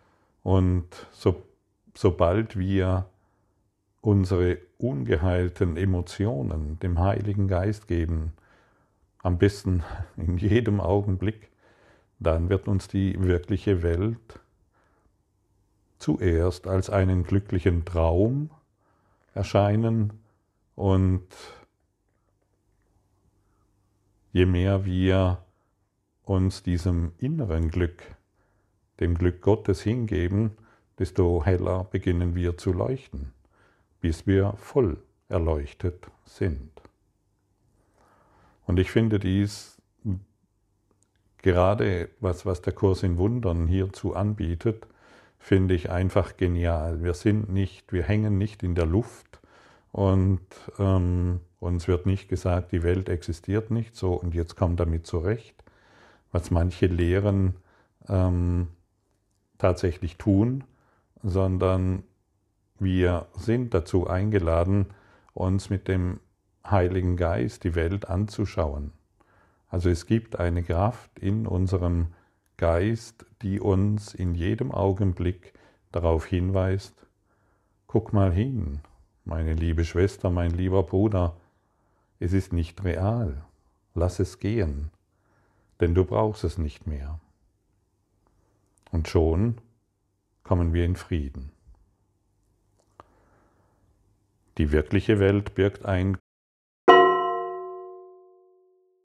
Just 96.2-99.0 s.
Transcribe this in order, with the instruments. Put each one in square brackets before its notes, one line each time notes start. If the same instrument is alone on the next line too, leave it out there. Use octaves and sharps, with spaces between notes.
[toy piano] F#4 A#4 F5 C6